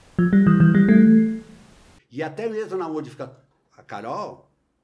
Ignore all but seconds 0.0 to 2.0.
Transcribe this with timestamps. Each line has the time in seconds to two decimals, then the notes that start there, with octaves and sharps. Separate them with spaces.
0.19 F3
0.33 G3
0.47 E3
0.60 E3
0.75 G3
0.89 A3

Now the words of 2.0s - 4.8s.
E até mesmo na modificação. A Carol